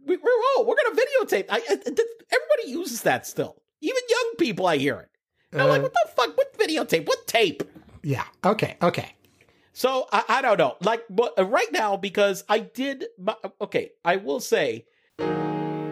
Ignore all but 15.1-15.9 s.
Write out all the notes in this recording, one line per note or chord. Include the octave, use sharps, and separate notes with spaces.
D#3 F#3 A#3 D#4 G#4